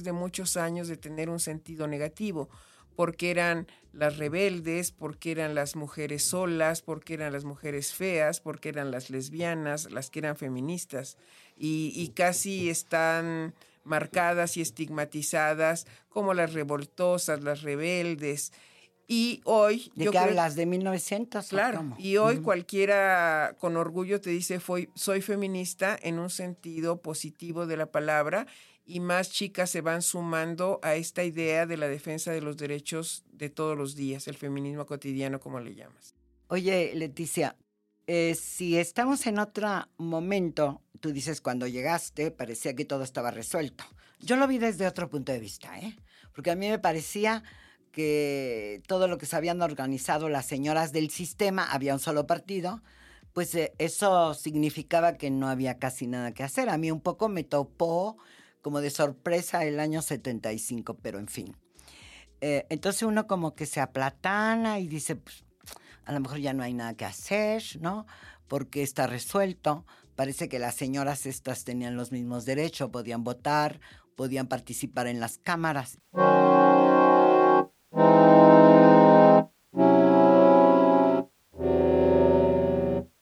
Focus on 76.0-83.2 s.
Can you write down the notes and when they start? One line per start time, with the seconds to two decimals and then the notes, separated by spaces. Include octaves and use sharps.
76.15 D#3 F#3 C#4 F#4 C5
77.95 E3 G#3 C4 D#4
79.75 C3 F#3 C#4 E4
81.55 E2 C3 F#3